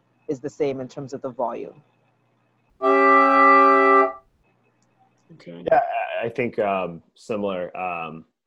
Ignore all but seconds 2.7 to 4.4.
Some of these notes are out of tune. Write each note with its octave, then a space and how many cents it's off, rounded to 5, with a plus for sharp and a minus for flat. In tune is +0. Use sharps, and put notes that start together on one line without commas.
C#4 -20 G4 +5 E5 +0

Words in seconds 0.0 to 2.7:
is the same in terms of the volume.